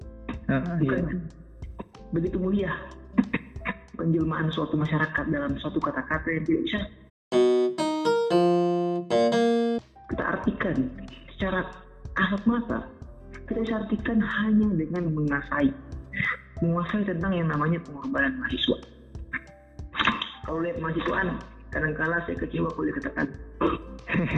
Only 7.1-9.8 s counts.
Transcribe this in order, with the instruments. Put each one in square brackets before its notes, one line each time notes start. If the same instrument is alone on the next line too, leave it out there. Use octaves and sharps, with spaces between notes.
[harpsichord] B2
D#4
A#4
F3
A#2
A#3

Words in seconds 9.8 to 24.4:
kita artikan secara kasat mata. Kita bisa artikan hanya dengan menguasai. Menguasai tentang yang namanya pengorbanan mahasiswa. Kalau lihat mahasiswaan kadang-kala saya kecewa kalau dikatakan